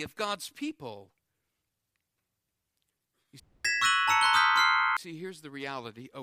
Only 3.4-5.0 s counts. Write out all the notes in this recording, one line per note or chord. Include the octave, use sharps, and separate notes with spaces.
G#6 A#6 B6 E7
C#6 E6 F#6 A#6 D#7 F#7
A5 A#5 E6 C#7
A#5 C6 F#6 G7
C6 D#6 F6 G6 B6
C6 F6 C7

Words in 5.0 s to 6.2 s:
see, here's the reality a